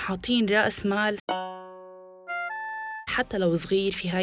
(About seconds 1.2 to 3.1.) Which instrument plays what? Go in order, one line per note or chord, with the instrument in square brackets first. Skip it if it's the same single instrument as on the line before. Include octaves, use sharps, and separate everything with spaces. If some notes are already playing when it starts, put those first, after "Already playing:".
[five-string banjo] F#3 F#5
[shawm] F5
A5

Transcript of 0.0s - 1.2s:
حاطين رأس مال